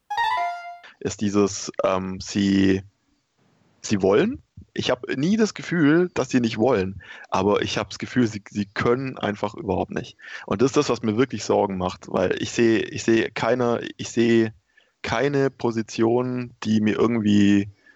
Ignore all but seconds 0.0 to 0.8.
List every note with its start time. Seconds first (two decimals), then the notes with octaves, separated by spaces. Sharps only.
0.10 G#5
0.17 A#5
0.24 A5
0.30 B5
0.37 F5